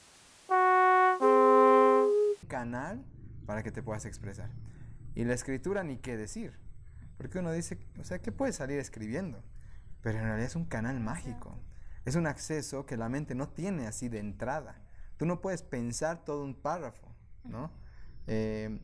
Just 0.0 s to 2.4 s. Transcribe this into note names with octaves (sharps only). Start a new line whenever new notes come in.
F#4
C4 G#4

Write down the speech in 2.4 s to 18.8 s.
canal para que te puedas expresar. Y la escritura, ni qué decir. Porque uno dice, o sea, ¿qué puedes salir escribiendo? Pero en realidad es un canal mágico. Es un acceso que la mente no tiene así de entrada. Tú no puedes pensar todo un párrafo, ¿no? Eh,